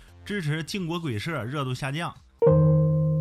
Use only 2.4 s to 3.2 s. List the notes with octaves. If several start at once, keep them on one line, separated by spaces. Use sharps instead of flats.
A#4
F2 D#3 C5